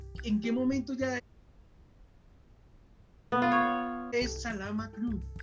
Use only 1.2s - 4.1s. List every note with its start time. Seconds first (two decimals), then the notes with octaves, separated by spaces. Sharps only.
3.32 B3
3.42 F4
3.52 C#5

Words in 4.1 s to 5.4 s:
es Salama Club?